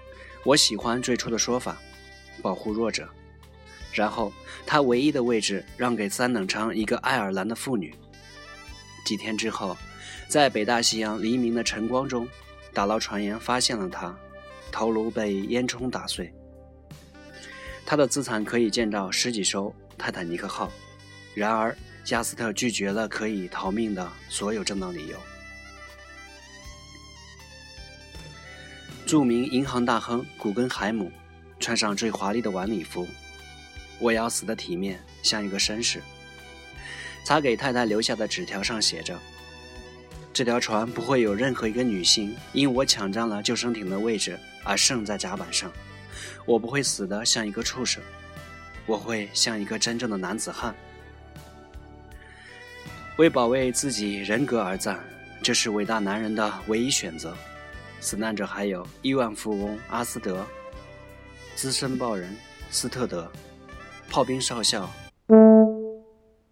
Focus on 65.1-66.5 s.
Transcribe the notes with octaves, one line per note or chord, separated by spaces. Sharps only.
A3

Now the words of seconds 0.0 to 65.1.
我喜欢最初的说法，保护弱者。然后他唯一的位置让给三等舱一个爱尔兰的妇女。几天之后，在北大西洋黎明的晨光中，打捞船员发现了他，头颅被烟囱打碎。他的资产可以建造十几艘泰坦尼克号。然而。加斯特拒绝了可以逃命的所有正当理由。著名银行大亨古根海姆穿上最华丽的晚礼服，我要死的体面，像一个绅士。他给太太留下的纸条上写着：“这条船不会有任何一个女性因我抢占了救生艇的位置而剩在甲板上。我不会死得像一个畜生，我会像一个真正的男子汉。”为保卫自己人格而战，这是伟大男人的唯一选择。死难者还有亿万富翁阿斯德、资深报人斯特德、炮兵少校